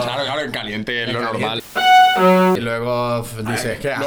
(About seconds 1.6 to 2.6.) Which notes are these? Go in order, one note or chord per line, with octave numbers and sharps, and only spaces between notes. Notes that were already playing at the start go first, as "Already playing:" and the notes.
F#5
F#3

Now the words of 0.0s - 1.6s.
Claro, claro, en caliente es lo caliente, normal.